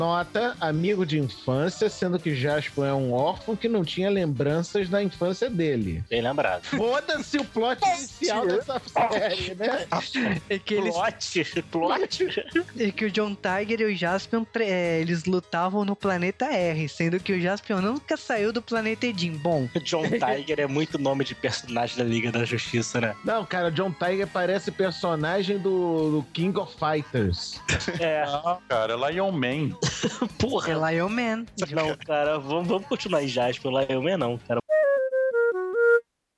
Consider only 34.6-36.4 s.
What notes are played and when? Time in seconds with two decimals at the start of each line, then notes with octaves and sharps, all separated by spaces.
34.70 D#5
34.84 C#5
34.98 C5
35.11 C5
35.32 A#4
35.53 F#4
35.74 A#4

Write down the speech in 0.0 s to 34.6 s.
nota, amigo de infância, sendo que Jasper é um órfão que não tinha lembranças da infância dele. Bem lembrado. Foda-se o plot inicial dessa série, né? Que eles Plot, plot. É que o John Tiger e o Jaspion, é, eles lutavam no planeta R, sendo que o Jaspion nunca saiu do planeta Edin. Bom, John Tiger é muito nome de personagem da Liga da Justiça, né? Não, cara, John Tiger parece personagem do, do King of Fighters. É, Não, cara, é Lion Man. porra. é Lion Man. Não, cara, vamos, vamos continuar em Jasper lá. Eu mesmo não, cara.